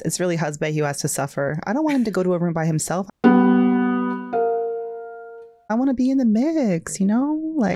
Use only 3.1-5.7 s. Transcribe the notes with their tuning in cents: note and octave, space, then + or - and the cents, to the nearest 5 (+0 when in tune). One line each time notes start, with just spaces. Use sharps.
G3 -30 B3 +0
A#4 -20 F5 +0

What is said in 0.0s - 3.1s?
It's really husband who has to suffer. I don't want him to go to a room by himself.